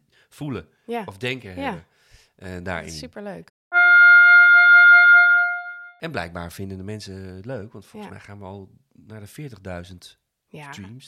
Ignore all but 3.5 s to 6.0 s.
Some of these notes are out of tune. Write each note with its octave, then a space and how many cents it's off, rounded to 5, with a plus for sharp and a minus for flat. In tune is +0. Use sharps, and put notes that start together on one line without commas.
F5 +20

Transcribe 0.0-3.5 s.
voelen of denken hebben. Uh, daarin. Superleuk.